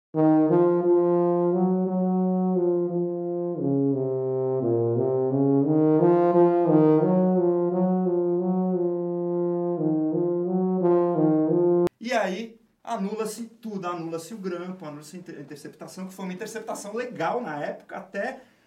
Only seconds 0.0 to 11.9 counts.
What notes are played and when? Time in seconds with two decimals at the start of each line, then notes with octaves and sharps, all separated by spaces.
0.15 D#3
0.49 F3
0.84 F3
1.53 F#3
1.87 F#3
2.55 F3
2.89 F3
3.59 C#3
3.93 C3
4.62 A#2
4.96 C3
5.31 C#3
5.65 D#3
5.99 F3
6.34 F3
6.68 D#3
7.02 F#3
7.37 F3
7.71 F#3
8.06 F3
8.40 F#3
8.75 F3
9.78 D#3
10.12 F3
10.46 F#3
10.81 F3
11.15 D#3
11.49 F3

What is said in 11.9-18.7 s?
E aí anula-se tudo, anula-se o grampo, anula-se a inter- interceptação, que foi uma interceptação legal na época, até...